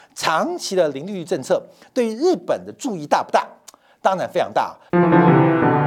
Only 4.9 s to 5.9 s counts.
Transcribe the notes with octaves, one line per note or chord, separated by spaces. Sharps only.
F3
E3
D3 F3
C3 E3
B2 D3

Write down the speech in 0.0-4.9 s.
长期的零利率政策，对于日本的注意大不大？当然非常大。